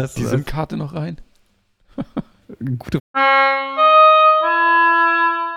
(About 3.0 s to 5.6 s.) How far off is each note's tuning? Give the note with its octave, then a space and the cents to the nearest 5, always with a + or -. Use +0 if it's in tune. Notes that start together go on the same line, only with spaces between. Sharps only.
C#4 -35
D#5 +5
E4 +30